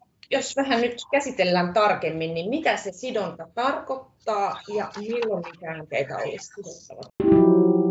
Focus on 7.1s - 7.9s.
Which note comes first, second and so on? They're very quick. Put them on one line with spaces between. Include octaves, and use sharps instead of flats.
G4 E4 D#4 F#3 F3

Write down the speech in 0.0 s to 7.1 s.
Jos vähän nyt käsitellään tarkemmin, niin mitä se sidonta tarkoittaa ja milloin käänteitä olisi sidottava